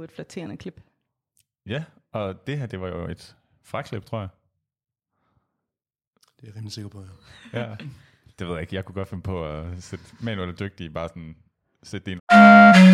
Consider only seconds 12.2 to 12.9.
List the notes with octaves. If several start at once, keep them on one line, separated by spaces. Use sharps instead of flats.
G#3 F5
F#3